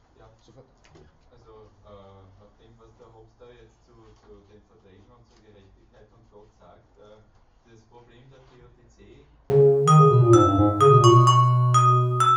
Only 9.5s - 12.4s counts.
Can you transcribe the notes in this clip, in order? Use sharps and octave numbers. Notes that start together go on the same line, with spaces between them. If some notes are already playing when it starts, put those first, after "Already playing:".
Already playing: C#3
D#3 D#6
C#3
B2
A#2
G#2 E6
G2
G#2
C#3 D#6
B2
A#2 C#6
B2
C#6
D#6
E6